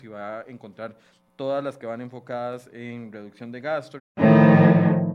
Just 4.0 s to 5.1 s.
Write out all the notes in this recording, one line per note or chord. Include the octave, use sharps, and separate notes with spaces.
A2 D#3 F3